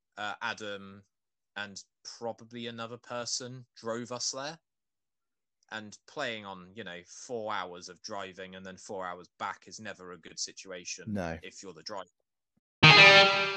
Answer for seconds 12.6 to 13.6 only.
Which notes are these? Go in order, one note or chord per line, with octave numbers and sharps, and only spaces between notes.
D#3
G#4
G3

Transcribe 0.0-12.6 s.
uh, Adam, and probably another person drove us there. And playing on, you know, four hours of driving and then four hours back is never a good situation No. if you're the driver.